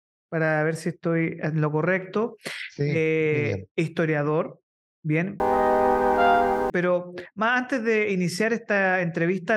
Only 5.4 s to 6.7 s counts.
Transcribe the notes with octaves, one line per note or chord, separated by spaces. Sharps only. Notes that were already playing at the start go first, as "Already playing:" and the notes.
Already playing: G#3 B3 D#4 G4
D#5
F5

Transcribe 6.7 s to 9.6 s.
pero más antes de iniciar esta entrevista,